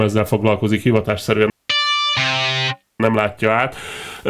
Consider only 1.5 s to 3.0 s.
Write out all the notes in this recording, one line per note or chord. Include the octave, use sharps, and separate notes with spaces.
D5
C3